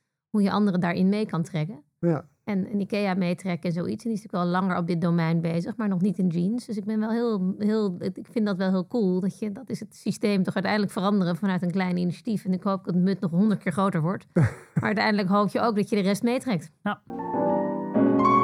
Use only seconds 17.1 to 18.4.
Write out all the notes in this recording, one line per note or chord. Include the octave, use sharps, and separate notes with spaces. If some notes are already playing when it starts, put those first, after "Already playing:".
Already playing: F3 A#3 C#4 G5
A5
E3 G3 B3 D4 G#5
A#5
B2 G#3 C#4
C6
C#6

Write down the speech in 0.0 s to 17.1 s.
Hoe je anderen daarin mee kan trekken. Ja, En een IKEA meetrekken en zoiets. En die is natuurlijk wel langer op dit domein bezig, maar nog niet in jeans. Dus ik ben wel heel, heel ik vind dat wel heel cool. Dat, je, dat is het systeem toch uiteindelijk veranderen vanuit een klein initiatief. En ik hoop dat het mut nog honderd keer groter wordt. maar uiteindelijk hoop je ook dat je de rest meetrekt.